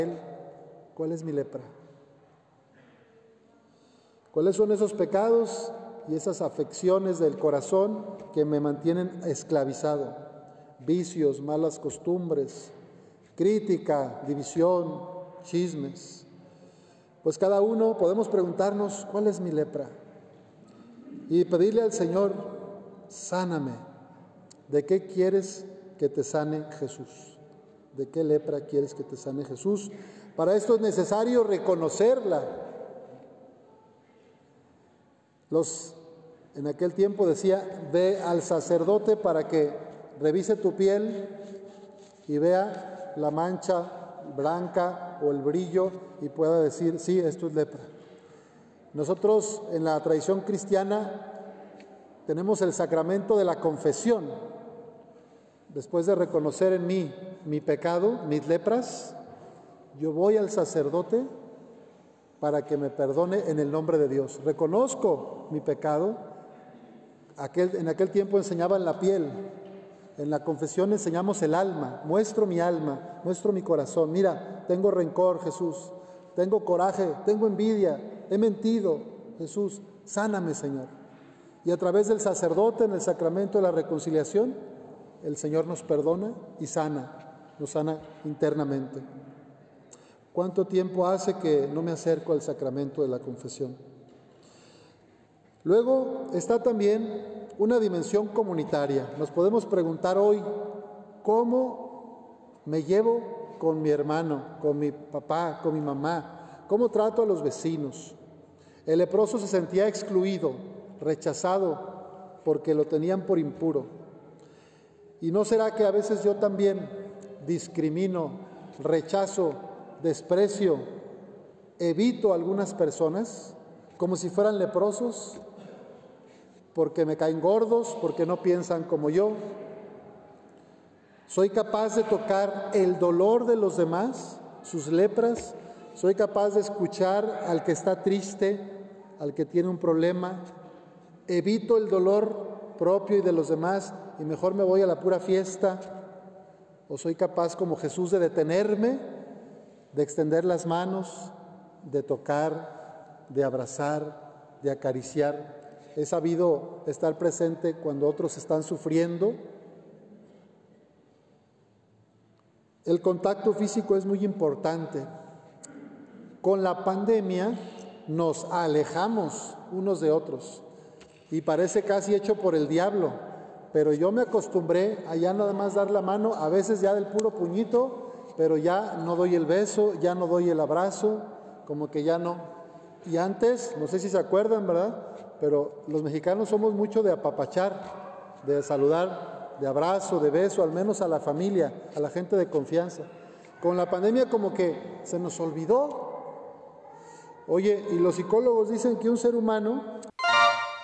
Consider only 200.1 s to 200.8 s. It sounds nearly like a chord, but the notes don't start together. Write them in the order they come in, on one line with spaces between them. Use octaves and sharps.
C6 F5 A#5 D5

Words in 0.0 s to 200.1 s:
Él. ¿Cuál es mi lepra? ¿Cuáles son esos pecados y esas afecciones del corazón que me mantienen esclavizado? Vicios, malas costumbres, crítica, división, chismes. Pues cada uno podemos preguntarnos, ¿cuál es mi lepra? Y pedirle al Señor, sáname. ¿De qué quieres que te sane Jesús? ¿De qué lepra quieres que te sane Jesús? Para esto es necesario reconocerla los, en aquel tiempo decía, ve al sacerdote para que revise tu piel y vea la mancha blanca o el brillo y pueda decir, sí, esto es lepra. Nosotros en la tradición cristiana tenemos el sacramento de la confesión. Después de reconocer en mí mi pecado, mis lepras, yo voy al sacerdote para que me perdone en el nombre de Dios. Reconozco mi pecado. Aquel, en aquel tiempo enseñaban la piel, en la confesión enseñamos el alma, muestro mi alma, muestro mi corazón. Mira, tengo rencor, Jesús, tengo coraje, tengo envidia, he mentido, Jesús, sáname, Señor. Y a través del sacerdote en el sacramento de la reconciliación, el Señor nos perdona y sana, nos sana internamente. ¿Cuánto tiempo hace que no me acerco al sacramento de la confesión? Luego está también una dimensión comunitaria. Nos podemos preguntar hoy, ¿cómo me llevo con mi hermano, con mi papá, con mi mamá? ¿Cómo trato a los vecinos? El leproso se sentía excluido, rechazado, porque lo tenían por impuro. ¿Y no será que a veces yo también discrimino, rechazo desprecio, evito a algunas personas como si fueran leprosos, porque me caen gordos, porque no piensan como yo. Soy capaz de tocar el dolor de los demás, sus lepras, Soy capaz de escuchar al que está triste, al que tiene un problema. Evito el dolor propio y de los demás y mejor me voy a la pura fiesta. O soy capaz como Jesús de detenerme, de extender las manos, de tocar, de abrazar, de acariciar. He sabido estar presente cuando otros están sufriendo. El contacto físico es muy importante. Con la pandemia nos alejamos unos de otros y parece casi hecho por el diablo, pero yo me acostumbré a ya nada más dar la mano, a veces ya del puro puñito, pero ya no doy el beso, ya no doy el abrazo, como que ya no. Y antes, no sé si se acuerdan, ¿verdad? Pero los mexicanos somos mucho de apapachar, de saludar, de abrazo, de beso, al menos a la familia, a la gente de confianza. Con la pandemia como que se nos olvidó Oye, y los psicólogos dicen que un ser humano,